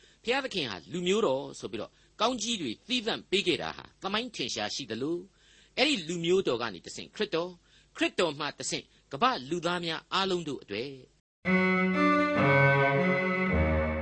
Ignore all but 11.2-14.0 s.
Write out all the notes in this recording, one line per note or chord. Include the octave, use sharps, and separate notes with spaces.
F#3
D4
C#3
F#3
D#2